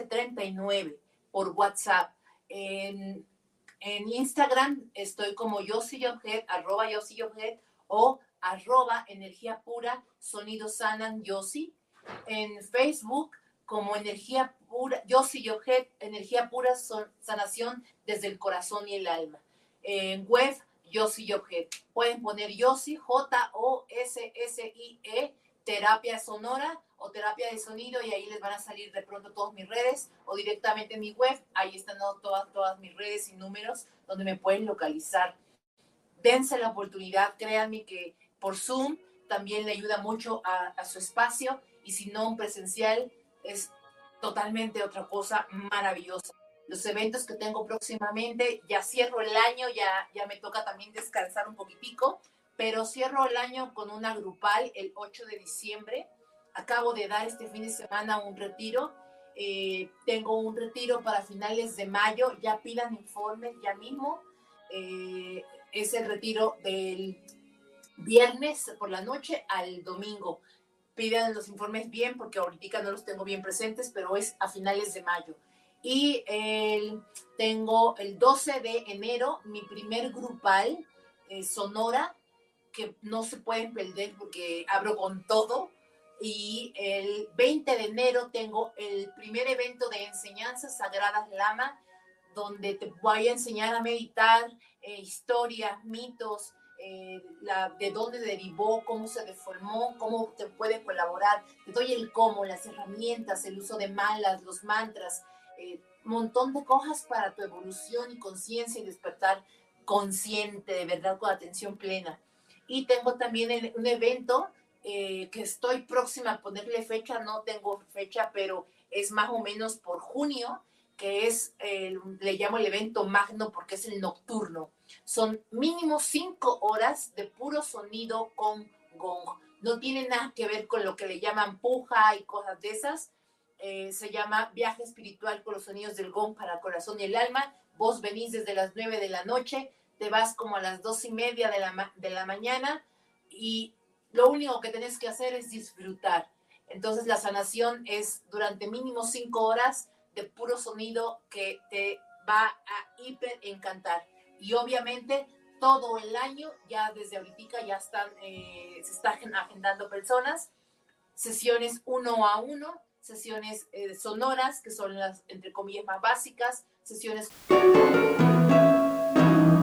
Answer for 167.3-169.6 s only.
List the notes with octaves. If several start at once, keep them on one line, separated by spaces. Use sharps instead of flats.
F#4 C#5 D5
F2 C#4 D4 G#4 A4 C6
A#4
E3 B3
C#4 E5
G2 E3 A#3 C#4 D#4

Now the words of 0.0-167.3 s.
39 por WhatsApp. En, Instagram estoy como YosiYojet, arroba YosiYojet o arroba energía pura, sonido sanan Yosi. En Facebook como energía pura, Yosi Yojet, energía pura, son, sanación desde el corazón y el alma. En web, Yosi Yojet. Pueden poner Yosi, J-O-S-S-I-E, terapia sonora o terapia de sonido y ahí les van a salir de pronto todas mis redes o directamente en mi web. Ahí están todas, todas mis redes y números donde me pueden localizar. Dense la oportunidad, créanme que por Zoom también le ayuda mucho a, a su espacio y si no presencial es totalmente otra cosa maravillosa. Los eventos que tengo próximamente, ya cierro el año, ya, ya me toca también descansar un poquitico, pero cierro el año con una grupal el 8 de diciembre. Acabo de dar este fin de semana un retiro. Eh, tengo un retiro para finales de mayo. Ya pidan informes ya mismo. Eh, es el retiro del viernes por la noche al domingo. Pidan los informes bien porque ahorita no los tengo bien presentes, pero es a finales de mayo. Y el, tengo el 12 de enero mi primer grupal eh, Sonora, que no se pueden perder porque abro con todo. Y el 20 de enero tengo el primer evento de enseñanzas sagradas Lama, donde te voy a enseñar a meditar eh, historias, mitos, eh, la, de dónde derivó, cómo se deformó, cómo te puede colaborar. Te doy el cómo, las herramientas, el uso de malas, los mantras, eh, montón de cosas para tu evolución y conciencia y despertar consciente, de verdad, con atención plena. Y tengo también un evento eh, que estoy próxima a ponerle fecha, no tengo fecha, pero es más o menos por junio, que es, le llamo el evento magno porque es el nocturno. Son mínimo cinco horas de puro sonido con gong. No tiene nada que ver con lo que le llaman puja y cosas de esas. Eh, se llama Viaje Espiritual con los sonidos del gong para el corazón y el alma. Vos venís desde las nueve de la noche, te vas como a las dos y media de la, de la mañana y lo único que tenés que hacer es disfrutar. Entonces la sanación es durante mínimo cinco horas de puro sonido que te va a hiper encantar. Y obviamente todo el año, ya desde ahorita ya están, eh, se están agendando personas, sesiones uno a uno, sesiones eh, sonoras, que son las, entre comillas, más básicas, sesiones